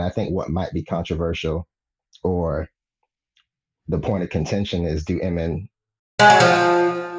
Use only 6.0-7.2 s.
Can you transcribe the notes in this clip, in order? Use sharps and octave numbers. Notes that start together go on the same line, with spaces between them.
G#3
F#3
F3